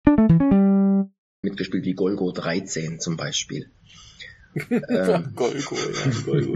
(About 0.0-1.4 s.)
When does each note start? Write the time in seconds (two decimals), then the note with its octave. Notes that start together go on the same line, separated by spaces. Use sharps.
0.07 D4
0.18 A3
0.29 E3
0.40 C#4
0.51 G3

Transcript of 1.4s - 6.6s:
mitgespielt wie Golgo 13 zum Beispiel. ähm, Golgo, ja, Golgo